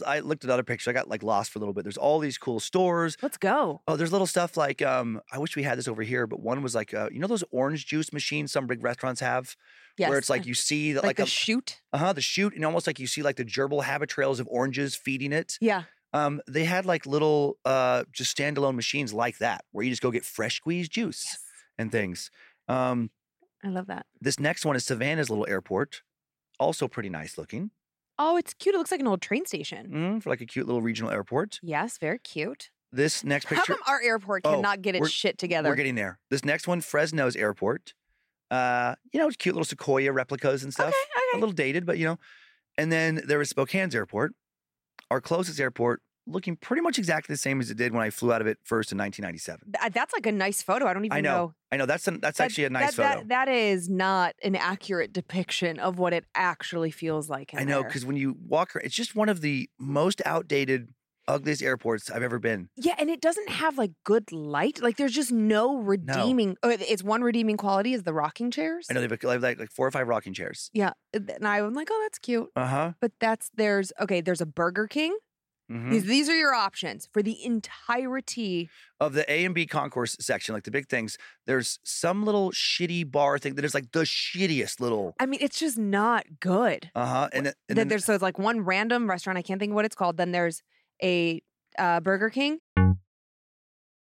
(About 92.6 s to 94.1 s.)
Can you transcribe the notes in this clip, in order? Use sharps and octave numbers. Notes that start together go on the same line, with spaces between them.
F#2